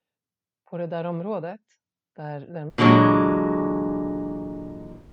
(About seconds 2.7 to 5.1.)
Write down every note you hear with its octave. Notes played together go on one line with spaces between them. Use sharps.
A#2 D3 E3 F#3 G#3